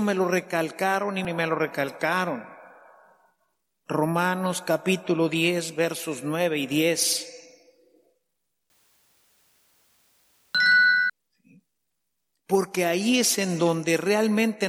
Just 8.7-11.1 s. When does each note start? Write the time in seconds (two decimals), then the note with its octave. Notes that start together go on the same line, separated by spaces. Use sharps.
10.55 F#6
10.60 B6
10.66 G6
10.72 F#6